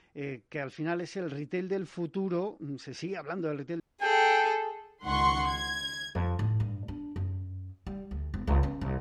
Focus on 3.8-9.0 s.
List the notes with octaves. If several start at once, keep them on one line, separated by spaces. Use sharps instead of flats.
G#4 A4 G5
C#2 D#3 F#5 C6 C#6
G#6
F2
A2
G2
D4
F#2
G3
D2
E1
C#2
C#4
C2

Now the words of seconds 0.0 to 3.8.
Eh, que al final es el retail del futuro, mm, se sigue hablando del retail